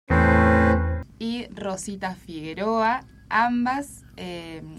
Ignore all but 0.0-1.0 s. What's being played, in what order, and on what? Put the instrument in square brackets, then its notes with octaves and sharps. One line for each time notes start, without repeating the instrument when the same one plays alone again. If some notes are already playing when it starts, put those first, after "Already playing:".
[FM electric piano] E2 [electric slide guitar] A2 C4 [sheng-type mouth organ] C#4 B4 C5